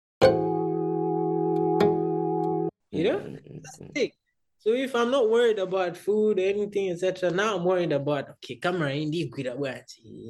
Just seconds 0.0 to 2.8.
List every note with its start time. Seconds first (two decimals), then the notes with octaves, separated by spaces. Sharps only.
0.22 A2 E3 F#4 G#4 C5 F#5
1.81 G#3